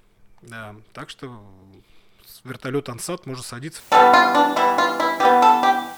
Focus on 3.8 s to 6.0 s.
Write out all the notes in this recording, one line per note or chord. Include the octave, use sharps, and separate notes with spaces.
E3 G3 B3 A4
F4
D4
E3 G3 B3 E4
F4
E4
E3 G3 B3 G4
A4
G4